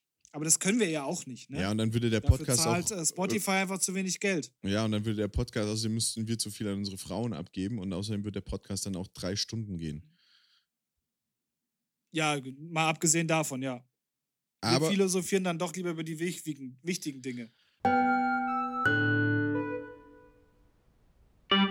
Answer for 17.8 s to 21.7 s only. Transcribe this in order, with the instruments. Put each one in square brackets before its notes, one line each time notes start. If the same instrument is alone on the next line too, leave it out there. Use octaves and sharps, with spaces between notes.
[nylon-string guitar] B3 [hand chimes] G5 [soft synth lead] F6
[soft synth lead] E6
[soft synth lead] A2 [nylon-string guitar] D3 [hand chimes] F#6
[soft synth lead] B4
[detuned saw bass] G3 [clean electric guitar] D5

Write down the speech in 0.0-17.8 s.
Aber das können wir ja auch nicht. Ne? Ja, und dann würde der Podcast Dafür zahlt, auch. Äh, Spotify einfach zu wenig Geld. Ja, und dann würde der Podcast, außerdem müssten wir zu viel an unsere Frauen abgeben und außerdem würde der Podcast dann auch drei Stunden gehen. Ja, mal abgesehen davon, ja. Aber, wir philosophieren dann doch lieber über die wichtigen, wichtigen Dinge.